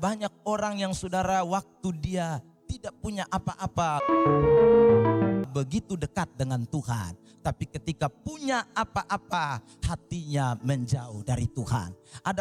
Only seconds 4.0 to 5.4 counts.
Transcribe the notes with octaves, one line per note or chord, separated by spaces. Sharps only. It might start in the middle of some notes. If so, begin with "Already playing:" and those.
Already playing: C#5
E4
D3
C#2 A#4
A3
C#3
A2 G4
E4
G3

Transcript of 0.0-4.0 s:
banyak orang yang saudara waktu dia tidak punya apa-apa